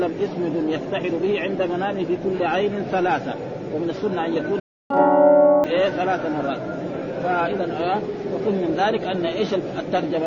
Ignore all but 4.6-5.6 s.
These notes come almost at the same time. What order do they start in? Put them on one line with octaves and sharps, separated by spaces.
C#4 F#3 D3